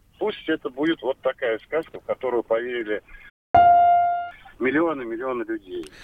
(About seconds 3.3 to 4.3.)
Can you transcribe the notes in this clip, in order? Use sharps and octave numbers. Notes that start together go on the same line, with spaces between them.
F5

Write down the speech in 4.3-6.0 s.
миллионы, миллионы людей.